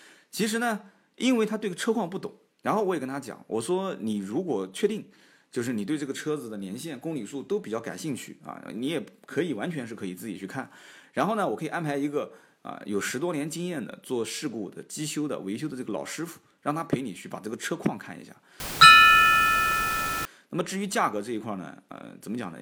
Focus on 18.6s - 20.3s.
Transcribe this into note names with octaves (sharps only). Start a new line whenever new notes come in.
E6 F6 A6 D#7 F#7